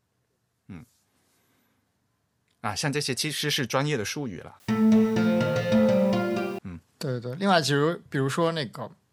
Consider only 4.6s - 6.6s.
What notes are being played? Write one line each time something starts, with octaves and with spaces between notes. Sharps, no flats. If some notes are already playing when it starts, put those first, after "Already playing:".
A3
A3
F3
D#3
F3
A3
G3
F4
G4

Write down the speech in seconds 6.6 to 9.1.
嗯对对。另外，比如比如说那个。